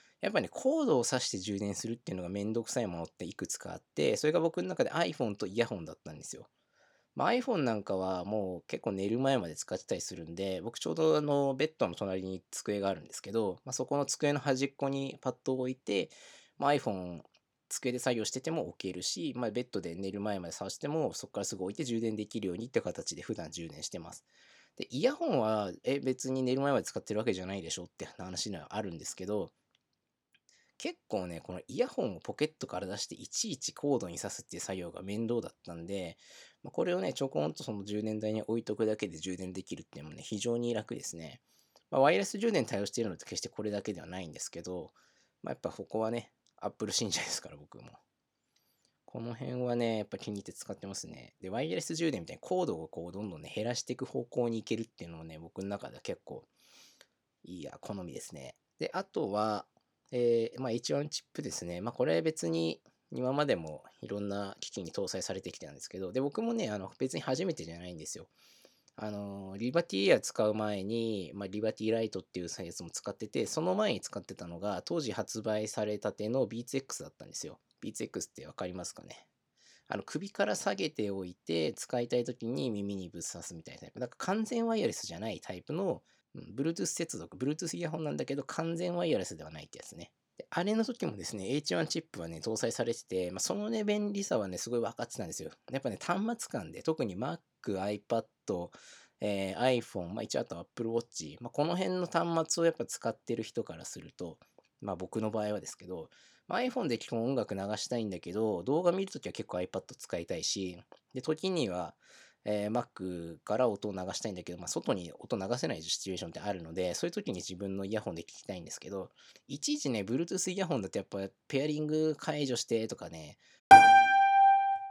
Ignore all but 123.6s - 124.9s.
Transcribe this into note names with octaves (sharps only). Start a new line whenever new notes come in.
G5